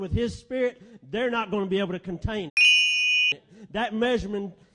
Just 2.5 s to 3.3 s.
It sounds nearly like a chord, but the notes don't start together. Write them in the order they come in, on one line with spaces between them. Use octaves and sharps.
D#7 F7 F#7